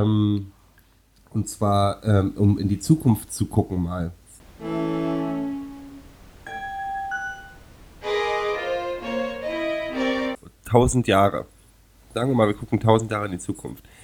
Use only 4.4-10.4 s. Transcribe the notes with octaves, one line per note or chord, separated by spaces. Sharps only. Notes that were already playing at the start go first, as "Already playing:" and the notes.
E3 A3 C#4
G5 G#6
F#6
G#4 A#4 B4 D#5 C6 D6
F4 C5
A#3 C5 C#5
E4 D#5
C4 G4 A#4 D5 C#6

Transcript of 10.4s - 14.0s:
Tausend Jahre. Sagen wir mal, wir gucken tausend Jahre in die Zukunft.